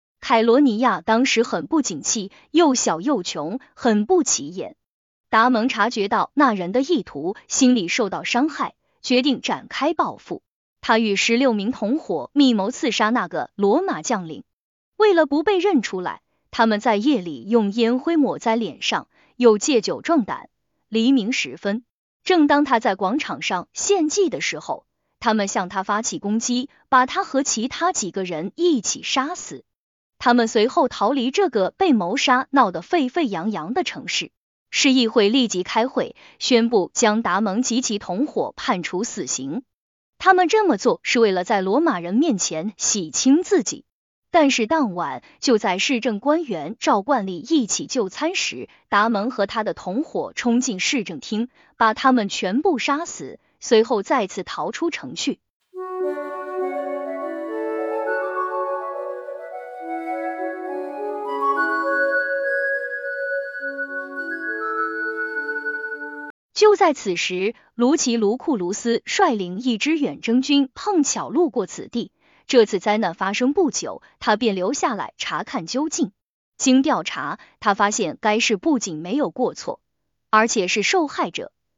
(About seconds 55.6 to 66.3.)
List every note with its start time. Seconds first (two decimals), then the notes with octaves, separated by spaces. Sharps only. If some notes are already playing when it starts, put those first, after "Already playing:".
55.73 F#4
56.01 D4 D5
56.21 D5
56.30 F#4
56.60 C#4 F#5
56.74 D5
56.89 F#4 D5
57.03 E5
57.18 E4 D5
57.47 A4
57.76 C#5 F#5
57.91 G#5
58.05 F#4 F#6
58.20 D6
58.34 C#5 C#6
58.49 A5
58.63 C#5 G#5
58.78 E5
58.93 B4 D5
59.07 C#5
59.22 B4 D5
59.37 E5
59.51 B4 F#5
59.80 E4
60.09 C#5
60.38 F#4
60.62 F#5
60.68 D4 G#5
60.96 G#4
61.25 C#4 B5
61.40 C#6
61.55 E4 F#6
61.69 F#6
61.84 C#5
62.14 C#5
62.41 B4 G#6
62.71 B4
63.00 C#5 F#6
63.29 C#5
63.58 C#4
63.87 F#4
64.16 E4 F#6
64.31 G#6
64.46 A4 F#6
64.61 E6
64.75 E4 F#6
65.04 A4
65.33 D4
65.62 A4
65.91 D4